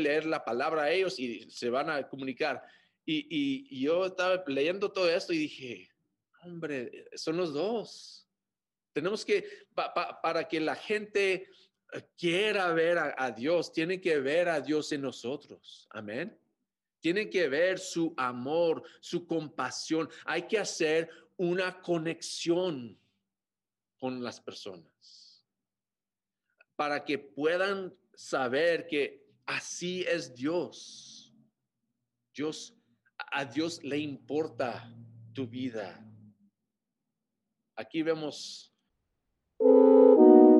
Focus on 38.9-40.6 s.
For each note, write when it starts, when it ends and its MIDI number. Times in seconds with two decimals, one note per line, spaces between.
39.61 40.13 60
39.61 40.13 68
39.61 40.13 69
39.61 40.13 71
40.17 40.57 58
40.17 40.57 59
40.17 40.57 63
40.17 40.57 66